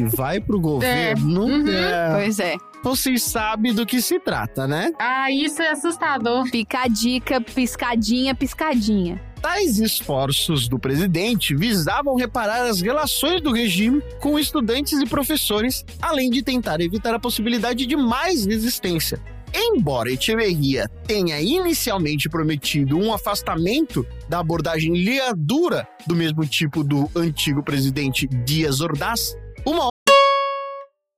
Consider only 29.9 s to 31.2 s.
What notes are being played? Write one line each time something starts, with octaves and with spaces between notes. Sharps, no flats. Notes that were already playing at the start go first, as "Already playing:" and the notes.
C#5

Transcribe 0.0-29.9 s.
vai pro governo, Uhum. Pois é. vocês sabem do que se trata, né? Ah, isso é assustador. Fica a dica, piscadinha, piscadinha. Tais esforços do presidente visavam reparar as relações do regime com estudantes e professores, além de tentar evitar a possibilidade de mais resistência. Embora Echeverria tenha inicialmente prometido um afastamento da abordagem liadura do mesmo tipo do antigo presidente Dias Ordaz, uma